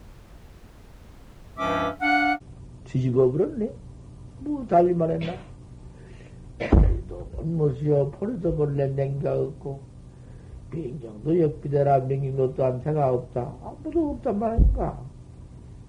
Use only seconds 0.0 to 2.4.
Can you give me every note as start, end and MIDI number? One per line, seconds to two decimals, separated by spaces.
1.58 1.88 37
1.58 1.88 43
1.58 1.88 53
1.58 1.88 61
1.58 1.88 76
1.58 1.88 86
2.01 2.33 62
2.01 2.33 77
2.01 2.33 78